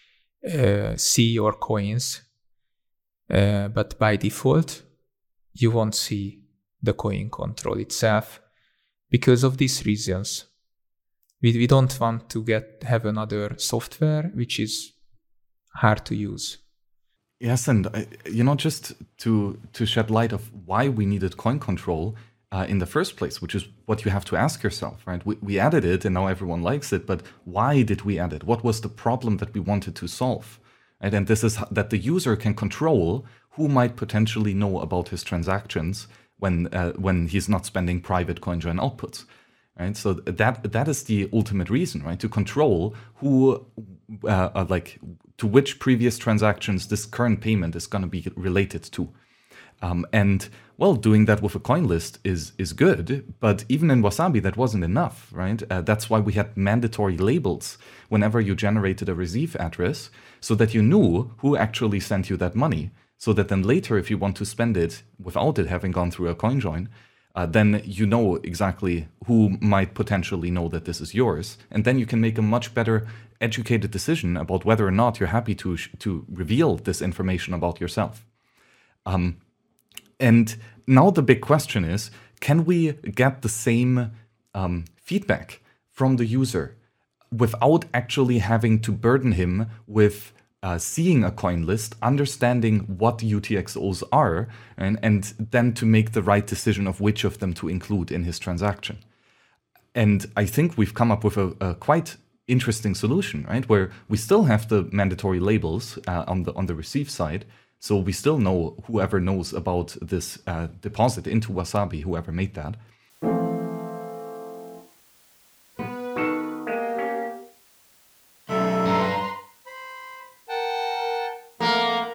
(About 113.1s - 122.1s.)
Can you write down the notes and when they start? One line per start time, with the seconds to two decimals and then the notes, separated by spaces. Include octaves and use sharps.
113.22 E3 F3 A3 C4
115.79 B3 B4
116.16 D#3 F#4 A4
116.67 G#3 A#3 G4
116.98 C#4
118.49 B1 F#2 A4 E5
118.86 G2 B4 A#5 C6
119.66 C5 B5
120.49 A#4 F#5 G5 A5
121.60 F2 A2 A3 A#3 F#5 B5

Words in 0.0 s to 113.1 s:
uh, see your coins, uh, but by default, you won't see the coin control itself because of these reasons. We, we don't want to get have another software which is hard to use. Yes, and uh, you know, just to to shed light of why we needed coin control uh, in the first place, which is what you have to ask yourself, right? We, we added it, and now everyone likes it, but why did we add it? What was the problem that we wanted to solve? Right? And this is that the user can control who might potentially know about his transactions when uh, when he's not spending private CoinJoin outputs. Right, so that that is the ultimate reason, right? To control who, uh, uh like to which previous transactions this current payment is going to be related to. Um, and well, doing that with a coin list is is good, but even in Wasabi that wasn't enough, right? Uh, that's why we had mandatory labels whenever you generated a receive address, so that you knew who actually sent you that money, so that then later, if you want to spend it without it having gone through a coin join, uh, then you know exactly who might potentially know that this is yours, and then you can make a much better educated decision about whether or not you're happy to to reveal this information about yourself. Um, and now the big question is: Can we get the same um, feedback from the user without actually having to burden him with uh, seeing a coin list, understanding what UTXOs are, and, and then to make the right decision of which of them to include in his transaction. And I think we've come up with a, a quite interesting solution, right? Where we still have the mandatory labels uh, on the on the receive side, so we still know whoever knows about this uh, deposit into Wasabi, whoever made that.